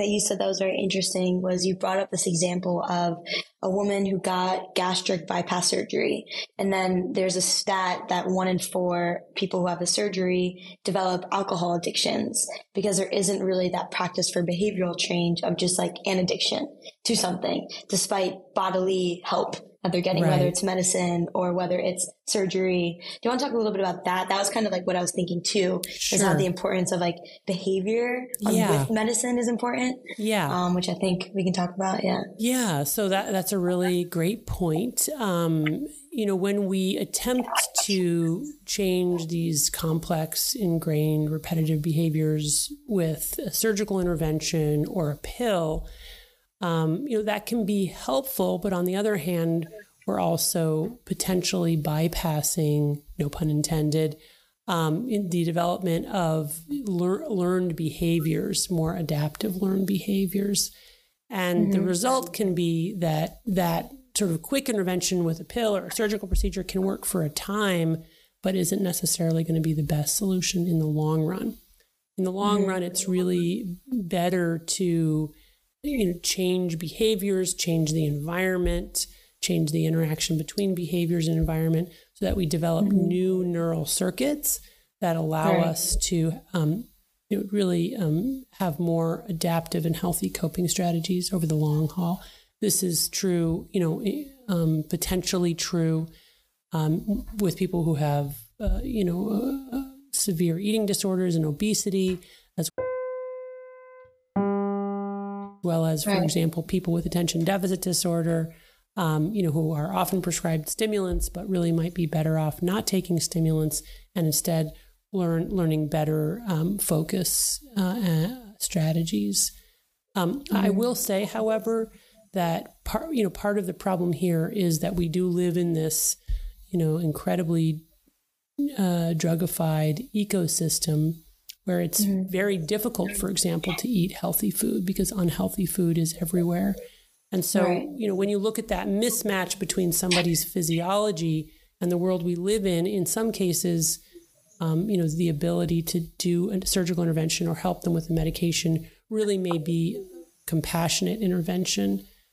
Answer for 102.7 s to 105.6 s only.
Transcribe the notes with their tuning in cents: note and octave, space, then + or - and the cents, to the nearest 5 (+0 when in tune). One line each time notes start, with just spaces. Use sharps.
C5 -45
G3 +35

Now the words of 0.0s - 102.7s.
that you said that was very interesting was you brought up this example of a woman who got gastric bypass surgery. And then there's a stat that one in four people who have the surgery develop alcohol addictions because there isn't really that practice for behavioral change of just like an addiction to something despite bodily help that they're getting, right. whether it's medicine or whether it's surgery. Do you want to talk a little bit about that? That was kind of like what I was thinking too, sure. is how the importance of like behavior yeah. with medicine is important. Yeah. Um, which I think we can talk about. Yeah. Yeah. So that, that's a really great point. Um, you know, when we attempt to change these complex, ingrained, repetitive behaviors with a surgical intervention or a pill, um, you know, that can be helpful. But on the other hand, we're also potentially bypassing, no pun intended, um, in the development of lear- learned behaviors, more adaptive learned behaviors. And mm-hmm. the result can be that that sort of quick intervention with a pill or a surgical procedure can work for a time, but isn't necessarily going to be the best solution in the long run. In the long mm-hmm. run, it's really better to you know, change behaviors, change the environment, change the interaction between behaviors and environment so that we develop mm-hmm. new neural circuits that allow right. us to um, really um, have more adaptive and healthy coping strategies over the long haul. This is true, you know, um, potentially true um, with people who have, uh, you know, uh, uh, severe eating disorders and obesity, as